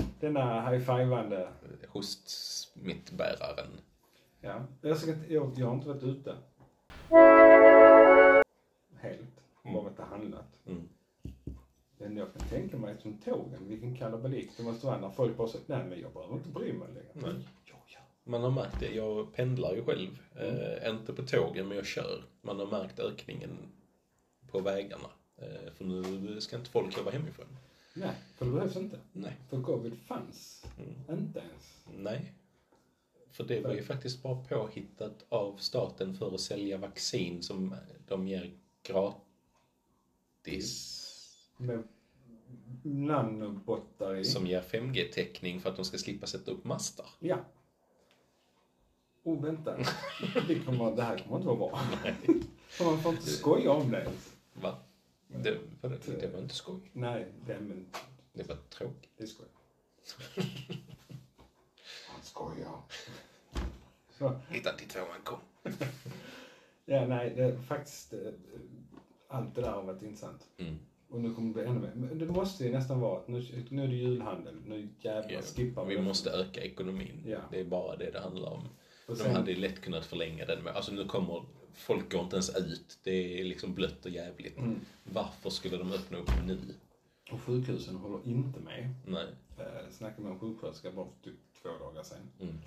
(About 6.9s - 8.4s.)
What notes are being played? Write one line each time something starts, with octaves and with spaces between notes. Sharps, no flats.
C#4 E4 F#4 A4 C#5 E5
E4 E5
F#4 F#5